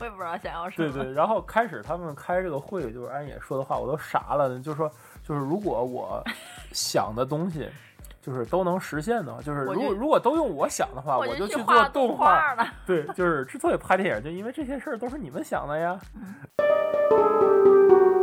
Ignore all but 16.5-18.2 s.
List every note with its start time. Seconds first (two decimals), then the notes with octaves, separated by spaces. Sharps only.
16.59 D5
16.70 D#5
16.94 D5
17.11 A4
17.18 G#4
17.41 G4
17.65 G4
17.89 F#4